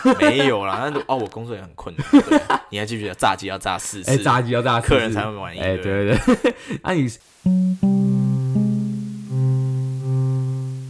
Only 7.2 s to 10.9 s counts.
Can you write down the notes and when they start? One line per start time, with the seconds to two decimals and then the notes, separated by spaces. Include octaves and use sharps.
7.46 F#3
7.82 C3 G3
8.55 G#3
9.28 C3
10.01 C3